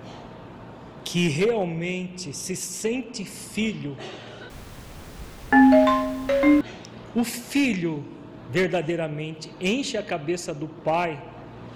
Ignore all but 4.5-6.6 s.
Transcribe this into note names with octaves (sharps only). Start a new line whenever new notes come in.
C4
D#5
C6
C#5
D4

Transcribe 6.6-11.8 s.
o filho verdadeiramente enche a cabeça do pai